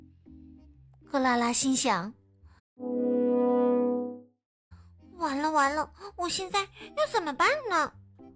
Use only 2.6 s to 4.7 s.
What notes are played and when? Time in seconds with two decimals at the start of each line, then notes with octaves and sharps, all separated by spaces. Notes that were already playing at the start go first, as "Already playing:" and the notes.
2.78 G#2 B3 C#4